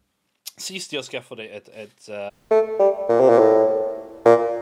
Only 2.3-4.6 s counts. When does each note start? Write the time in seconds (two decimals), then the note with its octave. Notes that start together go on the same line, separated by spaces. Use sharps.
2.51 A3
2.79 G3
3.09 A#2
3.20 C3
3.29 A#2
3.38 A2
4.25 A#2